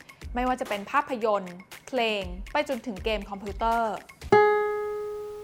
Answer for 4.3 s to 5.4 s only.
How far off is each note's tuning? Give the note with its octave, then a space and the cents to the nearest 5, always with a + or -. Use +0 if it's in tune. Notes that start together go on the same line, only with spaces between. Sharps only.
G#4 +15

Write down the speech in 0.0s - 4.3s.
ไม่ว่าจะเป็นภาพยนตร์เพลงไปจนถึงเกมคอมพิวเตอร์